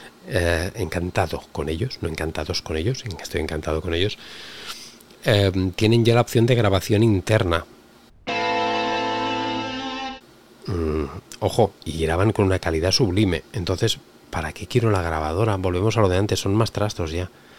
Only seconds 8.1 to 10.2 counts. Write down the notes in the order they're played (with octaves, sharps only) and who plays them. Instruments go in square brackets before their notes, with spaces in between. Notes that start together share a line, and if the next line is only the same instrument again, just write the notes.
[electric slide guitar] A2 [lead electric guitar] C4 [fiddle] A4 [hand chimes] B4 F5 B5